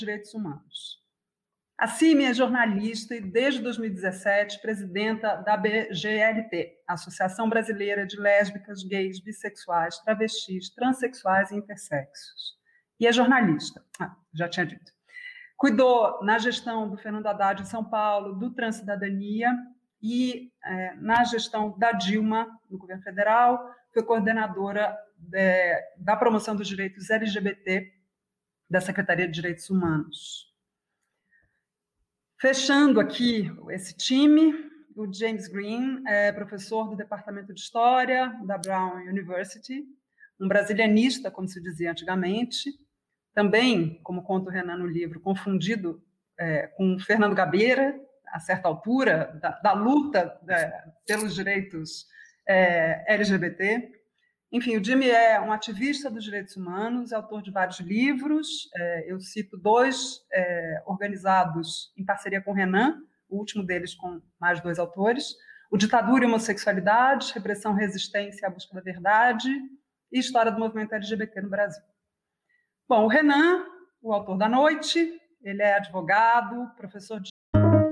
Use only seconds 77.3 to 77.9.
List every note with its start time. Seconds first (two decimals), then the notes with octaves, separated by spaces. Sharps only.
77.54 G#2 D#4
77.64 E4
77.72 D#4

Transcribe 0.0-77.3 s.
Direitos Humanos. A CIMI é jornalista e, desde 2017, presidenta da BGLT, Associação Brasileira de Lésbicas, Gays, Bissexuais, Travestis, Transsexuais e Intersexos. E é jornalista, ah, já tinha dito. Cuidou na gestão do Fernando Haddad em São Paulo, do Transcidadania, e é, na gestão da Dilma, no governo federal, foi coordenadora de, é, da promoção dos direitos LGBT da Secretaria de Direitos Humanos. Fechando aqui esse time, o James Green é professor do Departamento de História da Brown University, um brasilianista, como se dizia antigamente, também, como conta o Renan no livro, confundido é, com Fernando Gabeira, a certa altura, da, da luta é, pelos direitos é, LGBT. Enfim, o Jimmy é um ativista dos direitos humanos, é autor de vários livros. É, eu cito dois é, organizados em parceria com o Renan, o último deles com mais dois autores: O Ditadura e Homossexualidade, Repressão, Resistência a Busca da Verdade e História do Movimento LGBT no Brasil. Bom, o Renan, o autor da noite, ele é advogado, professor de